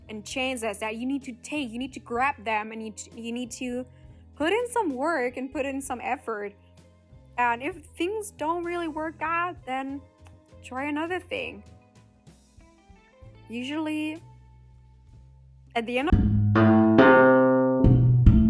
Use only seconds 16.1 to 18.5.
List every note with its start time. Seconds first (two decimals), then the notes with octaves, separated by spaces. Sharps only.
16.12 G#2
16.55 A2
16.98 C3
17.84 B2
18.26 A2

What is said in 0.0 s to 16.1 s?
and chances that you need to take. You need to grab them, and you you need to put in some work and put in some effort. And if things don't really work out, then try another thing. Usually, at the end